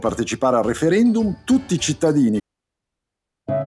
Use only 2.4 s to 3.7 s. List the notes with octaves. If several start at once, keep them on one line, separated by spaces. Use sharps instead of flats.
C#3 E5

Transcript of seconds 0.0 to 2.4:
partecipare al referendum tutti i cittadini